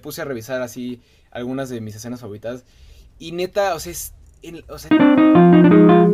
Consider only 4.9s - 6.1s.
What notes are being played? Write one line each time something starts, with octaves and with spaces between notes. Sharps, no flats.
D#4
C4 D4
D#4
F3 F4
D#4
D4
G#3 D#4
F4